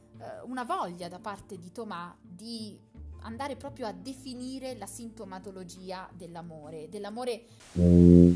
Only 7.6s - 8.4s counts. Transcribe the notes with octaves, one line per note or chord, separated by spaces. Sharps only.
F2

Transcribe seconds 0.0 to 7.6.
eh, una voglia da parte di Tomà di andare proprio a definire la sintomatologia dell'amore, dell'amore